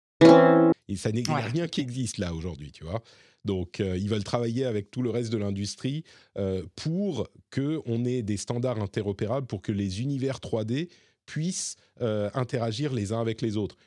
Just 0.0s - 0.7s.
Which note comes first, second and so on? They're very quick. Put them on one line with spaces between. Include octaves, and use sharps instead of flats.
E3 C#4 C4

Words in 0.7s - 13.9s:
Et ça n'est rien qui existe là aujourd'hui, tu vois. Donc, ils veulent travailler avec tout le reste de l'industrie pour que on ait des standards interopérables pour que les univers 3D puissent euh, interagir les uns avec les autres.